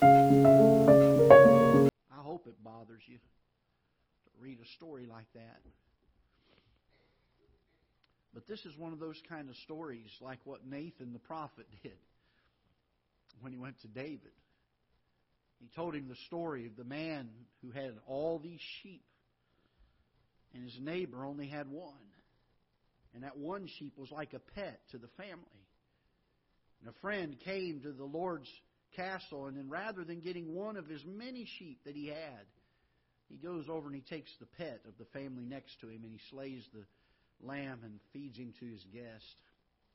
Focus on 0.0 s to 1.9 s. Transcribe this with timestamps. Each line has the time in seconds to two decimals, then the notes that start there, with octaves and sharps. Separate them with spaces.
0.02 C#3 F5
0.30 C#3
0.45 E5
0.59 A3
0.88 C#3 D5
1.16 C#3 A#4
1.30 C#5
1.45 A#3
1.73 C#3